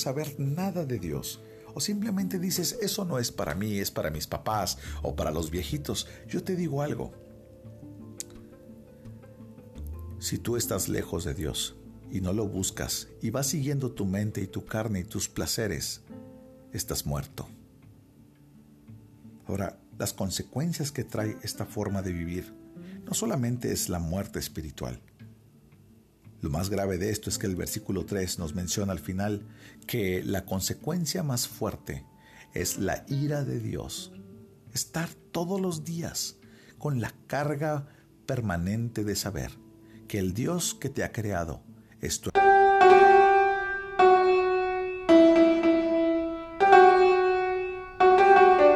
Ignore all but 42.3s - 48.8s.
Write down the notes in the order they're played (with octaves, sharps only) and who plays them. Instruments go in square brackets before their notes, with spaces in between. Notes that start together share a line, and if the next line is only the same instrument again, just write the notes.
[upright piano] G4
F#4
G4
F#4
E4
E4
E4
G4
F#4
F#4
G4
F#4
D4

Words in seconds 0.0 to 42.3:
saber nada de Dios. O simplemente dices, eso no es para mí, es para mis papás o para los viejitos. Yo te digo algo. Si tú estás lejos de Dios y no lo buscas y vas siguiendo tu mente y tu carne y tus placeres, estás muerto. Ahora, las consecuencias que trae esta forma de vivir no solamente es la muerte espiritual. Lo más grave de esto es que el versículo 3 nos menciona al final que la consecuencia más fuerte es la ira de Dios. Estar todos los días con la carga permanente de saber que el Dios que te ha creado es tu